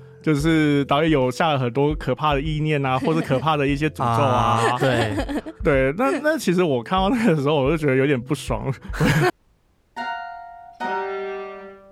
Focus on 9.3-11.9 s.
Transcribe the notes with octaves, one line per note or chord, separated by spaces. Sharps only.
F5 F#5 A#5
G3 D#5 F#5 A#5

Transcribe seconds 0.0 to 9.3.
就是导演有下了很多可怕的意念啊， 或者可怕的一些诅咒啊。啊对，对， 那那其实我看到那个时候，我就觉得有点不爽。